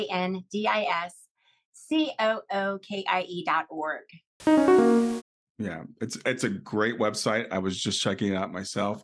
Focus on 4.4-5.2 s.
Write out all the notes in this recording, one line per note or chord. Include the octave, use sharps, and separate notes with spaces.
D#4
C#4
F#4
A#3